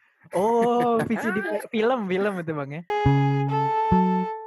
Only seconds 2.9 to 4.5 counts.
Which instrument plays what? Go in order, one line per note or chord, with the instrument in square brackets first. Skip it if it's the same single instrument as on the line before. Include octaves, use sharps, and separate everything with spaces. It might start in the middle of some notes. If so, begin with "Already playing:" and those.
Already playing: [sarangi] G#4
[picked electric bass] C#3
[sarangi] A4
[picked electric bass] F#3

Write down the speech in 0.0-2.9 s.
Oh, VCD film film itu Bang ya.